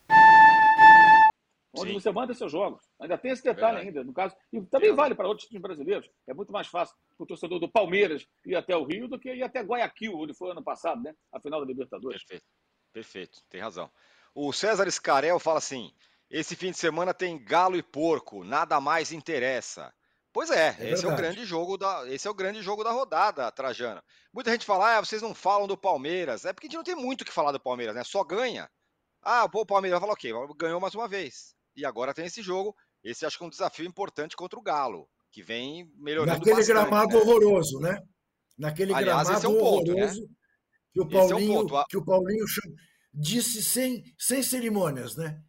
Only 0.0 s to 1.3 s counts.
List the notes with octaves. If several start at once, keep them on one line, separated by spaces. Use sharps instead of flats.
A5
A5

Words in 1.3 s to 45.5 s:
Onde Sim. você manda seus jogos. Ainda tem esse detalhe ainda, no caso. E também vale para outros times brasileiros. É muito mais fácil para o torcedor do Palmeiras ir até o Rio do que ir até Guayaquil, onde foi ano passado, né? A final da Libertadores. Perfeito. Perfeito, tem razão. O César Scarel fala assim: esse fim de semana tem galo e porco, nada mais interessa. Pois é, é esse é o grande jogo da, esse é o grande jogo da rodada, Trajano. Muita gente fala, ah, vocês não falam do Palmeiras. É porque a gente não tem muito o que falar do Palmeiras, né? Só ganha. Ah, pô, o Palmeiras vai falar o quê? Ganhou mais uma vez. E agora tem esse jogo. Esse acho que é um desafio importante contra o Galo, que vem melhorando Naquele bastante, gramado né? horroroso, né? Naquele Aliás, gramado é um ponto, né? horroroso. Né? Que o Paulinho, é um que o Paulinho disse sem, sem cerimônias, né?